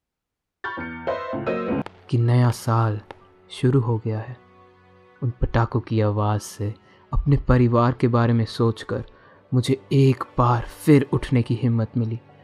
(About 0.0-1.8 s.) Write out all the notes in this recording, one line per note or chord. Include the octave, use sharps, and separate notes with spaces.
B5 C#6 F6 G6 A6
E2 C#7
B4 C5 D#5 E5 C6
C#2 A2
F#3 A#3 C5 D#5 E6 D#7
D2 A2 C#3 G#3 B3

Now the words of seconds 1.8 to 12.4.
कि नया साल शुरू हो गया है। उन पटाखों की आवाज़ से, अपने परिवार के बारे में सोचकर मुझे एक बार फिर उठने की हिम्मत मिली